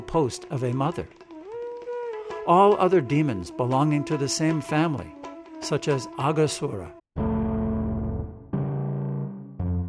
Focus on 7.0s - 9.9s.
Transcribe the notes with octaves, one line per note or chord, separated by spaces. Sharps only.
F1 C#2 A2 A3
C#3 G3
F2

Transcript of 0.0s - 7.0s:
post of a mother. All other demons belonging to the same family, such as Aghasura